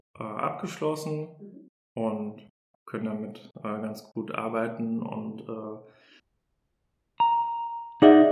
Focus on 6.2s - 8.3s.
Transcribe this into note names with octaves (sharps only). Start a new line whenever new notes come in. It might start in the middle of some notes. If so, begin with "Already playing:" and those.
A#5
D#4 G#4 D5 E5 F#5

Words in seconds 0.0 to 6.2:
abgeschlossen und können damit äh, ganz gut arbeiten und äh,